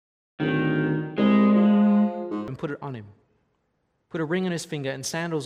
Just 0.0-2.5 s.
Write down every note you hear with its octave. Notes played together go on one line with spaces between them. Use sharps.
D1 D#3
C2 G#3
F3
G#2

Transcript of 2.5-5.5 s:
and put it on him. Put a ring on his finger and sandals